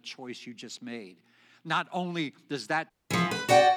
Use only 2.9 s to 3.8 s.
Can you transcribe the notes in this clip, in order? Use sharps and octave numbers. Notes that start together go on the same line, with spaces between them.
E3 F3
B4
F#4 D5 F#5 G5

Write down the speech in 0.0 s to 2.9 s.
choice you just made. Not only does that